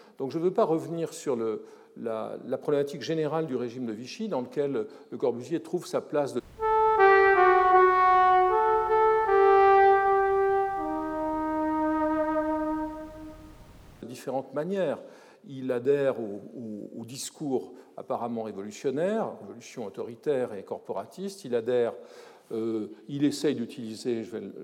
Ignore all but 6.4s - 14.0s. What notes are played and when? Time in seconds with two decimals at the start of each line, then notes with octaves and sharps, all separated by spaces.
6.60 A4
6.98 G4
7.36 F#4
7.74 F#4
8.51 A4
8.89 A4
9.27 G4
10.04 G4
10.80 D#4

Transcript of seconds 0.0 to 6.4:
Donc je ne veux pas revenir sur la, problématique générale du régime de Vichy dans lequel Le Corbusier trouve sa place de